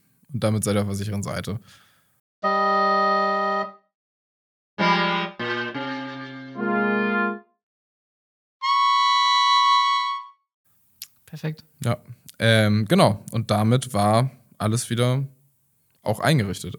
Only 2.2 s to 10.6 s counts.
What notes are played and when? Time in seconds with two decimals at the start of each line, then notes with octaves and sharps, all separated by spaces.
2.44 G3 D#5
4.78 F3 G3 G#3
5.39 A#2
5.74 C3
6.57 G#3 A#3 F4
8.64 B5 C#6